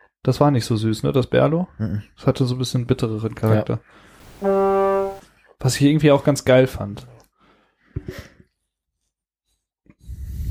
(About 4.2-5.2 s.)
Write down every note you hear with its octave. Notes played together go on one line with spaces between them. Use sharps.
G3